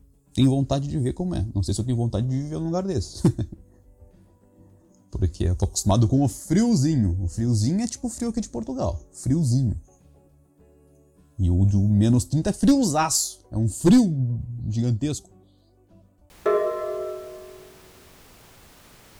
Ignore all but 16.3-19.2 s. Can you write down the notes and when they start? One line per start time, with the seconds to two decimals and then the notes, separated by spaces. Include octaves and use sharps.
16.46 F#4 G#4 A#4 D#5 E5